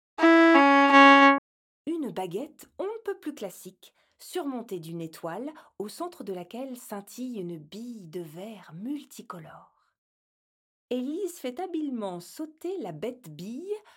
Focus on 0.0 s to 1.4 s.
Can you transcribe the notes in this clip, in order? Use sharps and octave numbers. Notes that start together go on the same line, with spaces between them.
E4
C#4
C#4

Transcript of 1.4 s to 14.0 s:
Une baguette on ne peut plus classique, surmontée d'une étoile au centre de laquelle scintille une bille de verre multicolore. Élise fait habilement sauter la bête bille